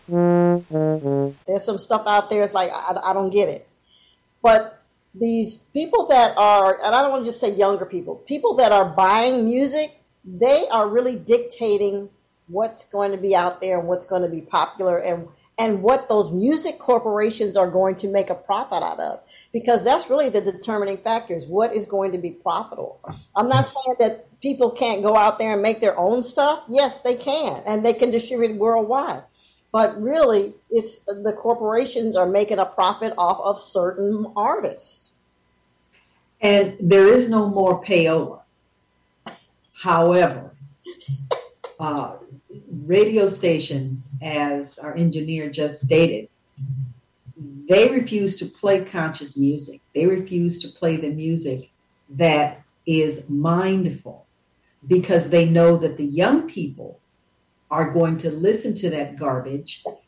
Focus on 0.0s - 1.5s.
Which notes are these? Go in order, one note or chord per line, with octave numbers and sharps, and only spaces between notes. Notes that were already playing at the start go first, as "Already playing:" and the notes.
F3
D#3
C#3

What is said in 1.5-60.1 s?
There's some stuff out there, it's like, I, I don't get it. But these people that are, and I don't want to just say younger people, people that are buying music, they are really dictating what's going to be out there and what's going to be popular and and what those music corporations are going to make a profit out of. Because that's really the determining factors what is going to be profitable. I'm not saying that people can't go out there and make their own stuff. Yes they can and they can distribute worldwide. But really it's the corporations are making a profit off of certain artists. And there is no more payola. However uh, radio stations as our engineer just stated they refuse to play conscious music they refuse to play the music that is mindful because they know that the young people are going to listen to that garbage